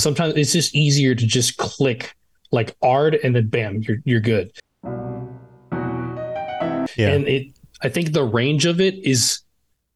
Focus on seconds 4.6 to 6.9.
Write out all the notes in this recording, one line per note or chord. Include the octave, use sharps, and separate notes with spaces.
C2 B2 F#3
E2 B2 F#3 F#4
D#5
G5
F#5
C3 E3 E5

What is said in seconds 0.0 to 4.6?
Sometimes it's just easier to just click like ard and then bam, you're you're good.